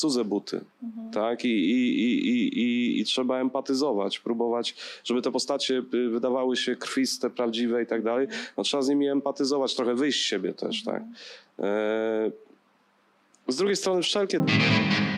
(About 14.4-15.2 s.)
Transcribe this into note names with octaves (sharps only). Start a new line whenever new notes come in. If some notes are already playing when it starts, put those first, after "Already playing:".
Already playing: D#3 G3 C4
A2
A#2
A2
G#2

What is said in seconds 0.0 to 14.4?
cudze buty, tak, I, i, i, i, i, i trzeba empatyzować, próbować, żeby te postacie y, wydawały się krwiste, prawdziwe i tak dalej, no trzeba z nimi empatyzować, trochę wyjść z siebie też, tak. E, z drugiej strony wszelkie